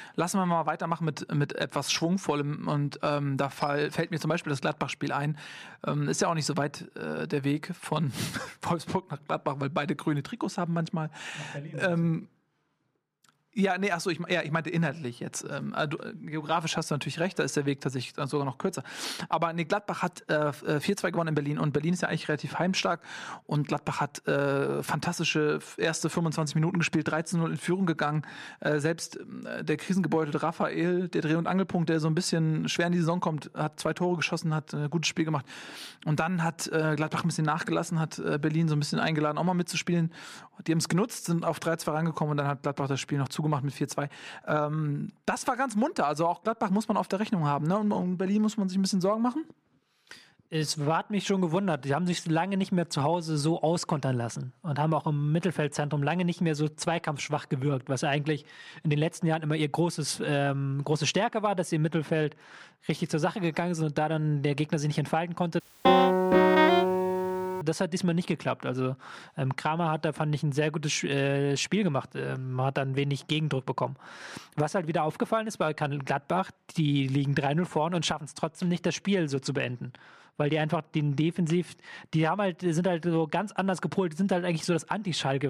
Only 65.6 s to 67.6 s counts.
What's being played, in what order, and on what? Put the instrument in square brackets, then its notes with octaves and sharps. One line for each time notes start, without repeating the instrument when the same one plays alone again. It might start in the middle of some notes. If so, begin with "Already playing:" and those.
[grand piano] F#3 [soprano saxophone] C4
[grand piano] F#3 [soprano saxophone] D#4
[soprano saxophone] D#4
F4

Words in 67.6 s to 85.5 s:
Das hat diesmal nicht geklappt. Also ähm, Kramer hat da, fand ich, ein sehr gutes äh, Spiel gemacht. Ähm, hat dann wenig Gegendruck bekommen. Was halt wieder aufgefallen ist bei Gladbach, die liegen 3-0 vorne und schaffen es trotzdem nicht, das Spiel so zu beenden weil die einfach den Defensiv, die haben halt, sind halt so ganz anders gepolt, sind halt eigentlich so das Anti-Schalke,